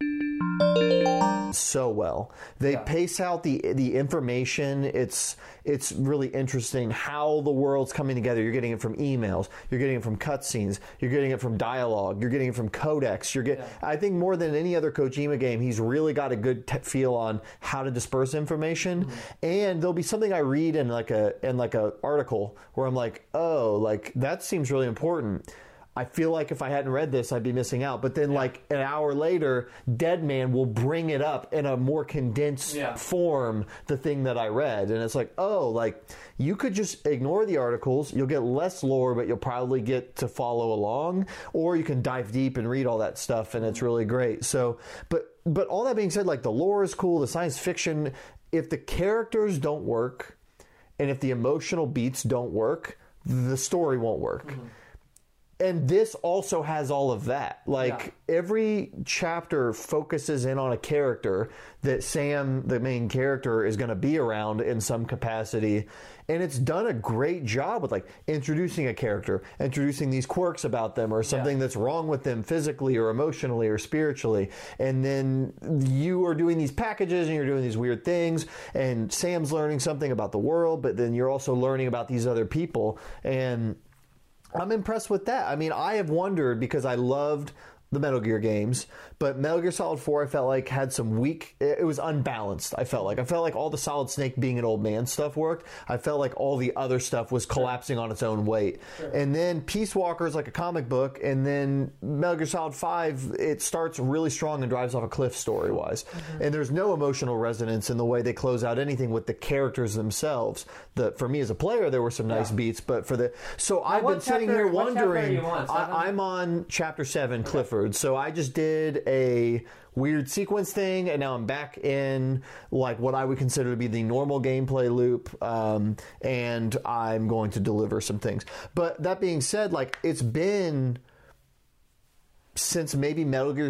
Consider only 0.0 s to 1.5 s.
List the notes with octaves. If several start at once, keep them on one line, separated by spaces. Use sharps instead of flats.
D4
D4
F3
F3 D5
A#4
D4
C5
D4 G5
G3 A#5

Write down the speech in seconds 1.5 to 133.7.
so well. They Yeah. pace out the the information. It's it's really interesting how the world's coming together. You're getting it from emails. You're getting it from cutscenes. You're getting it from dialogue. You're getting it from codex you're getting Yeah. i think more than any other kojima game he's really got a good te- feel on how to disperse information. Mm-hmm. and there'll be something i read in like a in like a article where i'm like oh like that seems really important I feel like if I hadn't read this, I'd be missing out. But then, like an hour later, Deadman will bring it up in a more condensed Yeah. form the thing that I read. And it's like, oh, like you could just ignore the articles. You'll get less lore, but you'll probably get to follow along. Or you can dive deep and read all that stuff, and it's really great. So, but but all that being said, like the lore is cool, the science fiction. If the characters don't work, and if the emotional beats don't work, the story won't work. Mm-hmm. And this also has all of that. Like every chapter focuses in on a character that Sam, the main character, is going to be around in some capacity. And it's done a great job with like introducing a character, introducing these quirks about them or something Yeah. that's wrong with them physically or emotionally or spiritually. And then you are doing these packages and you're doing these weird things. And Sam's learning something about the world, but then you're also learning about these other people. And I'm impressed with that. I mean, I have wondered because I loved the Metal Gear games, but Metal Gear Solid 4 I felt like had some weak it was unbalanced. I felt like I felt like all the Solid Snake being an old man stuff worked. I felt like all the other stuff was collapsing on its own weight. And then Peace Walker is like a comic book and then Metal Gear Solid 5 it starts really strong and drives off a cliff story-wise. Mm-hmm. And there's no emotional resonance in the way they close out anything with the characters themselves. The for me as a player there were some nice Yeah. beats, but for the so I've what been sitting here chapter wondering. you on, seven? I, I'm on chapter seven, Clifford. So I just did a weird sequence thing, and now I'm back in like what I would consider to be the normal gameplay loop, um, and I'm going to deliver some things. But that being said, like it's been since maybe Metal Gear